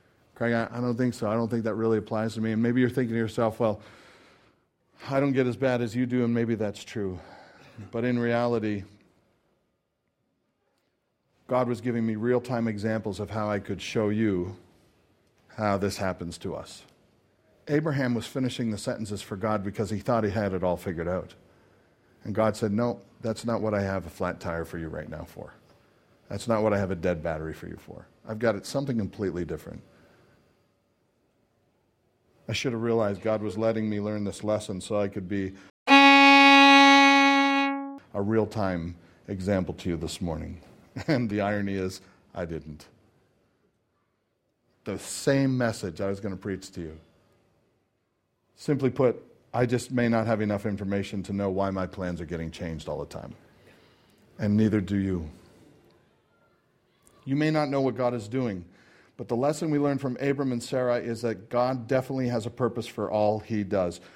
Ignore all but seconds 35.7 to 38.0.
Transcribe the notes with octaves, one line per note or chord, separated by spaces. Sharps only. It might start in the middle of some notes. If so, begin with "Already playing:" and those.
C#4